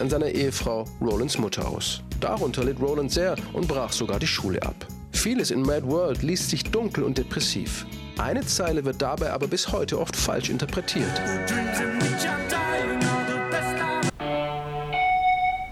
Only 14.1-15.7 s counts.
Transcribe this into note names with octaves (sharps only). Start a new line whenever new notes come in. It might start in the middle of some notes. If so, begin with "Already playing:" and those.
D3
F#5